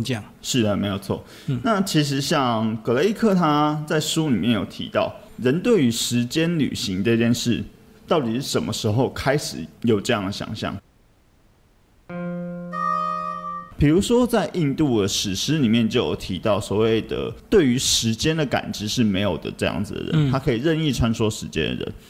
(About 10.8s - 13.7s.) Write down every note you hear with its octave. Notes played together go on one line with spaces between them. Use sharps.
F3
D#5 D6